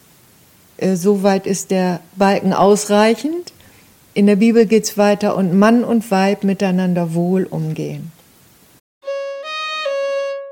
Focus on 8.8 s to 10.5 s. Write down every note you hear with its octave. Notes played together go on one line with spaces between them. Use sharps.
C#5
D#5
C#5